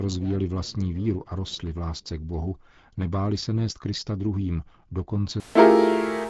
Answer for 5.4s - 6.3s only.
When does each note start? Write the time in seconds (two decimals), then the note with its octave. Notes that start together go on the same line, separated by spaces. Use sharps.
5.55 A3 E4 F4 G4 G#4 A#4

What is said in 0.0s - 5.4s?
rozvíjeli vlastní víru a rostli v lásce k Bohu, nebáli se nést Krista druhým, dokonce